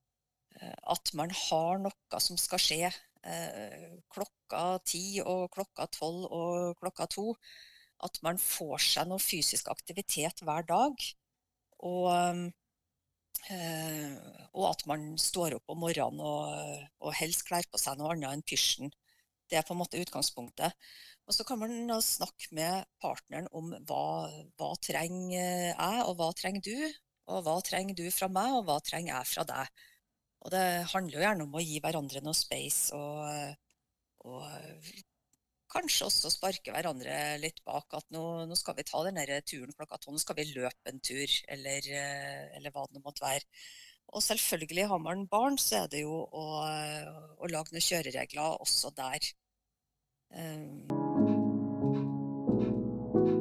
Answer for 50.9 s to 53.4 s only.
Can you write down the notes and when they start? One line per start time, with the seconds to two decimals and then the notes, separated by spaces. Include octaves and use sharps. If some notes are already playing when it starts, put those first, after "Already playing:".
Already playing: C#3 E3 G#3 D4
51.15 A2 G#3 C#4
51.81 C#3 G#3 C#4
52.47 B1 A2 G#3 B3
53.14 A2 E3 B3 F#4